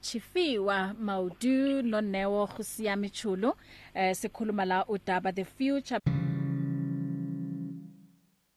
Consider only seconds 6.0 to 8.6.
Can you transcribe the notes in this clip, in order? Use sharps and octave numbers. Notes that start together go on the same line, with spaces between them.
C#3 E3 F3 G3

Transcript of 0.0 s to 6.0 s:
Chifiwa Maudu no Neo Khosiame Chulo eh sekhuluma la udaba the future